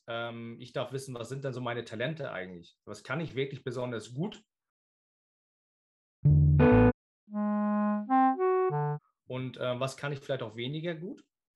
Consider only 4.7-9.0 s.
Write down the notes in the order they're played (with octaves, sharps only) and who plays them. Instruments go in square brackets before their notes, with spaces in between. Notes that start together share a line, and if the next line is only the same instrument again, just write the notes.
[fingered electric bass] E2 D3
[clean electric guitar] B3 A4
[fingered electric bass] A1
[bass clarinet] G#3
C4
F#4
D3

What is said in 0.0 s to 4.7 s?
Ähm, ich darf wissen, was sind denn so meine Talente eigentlich? Was kann ich wirklich besonders gut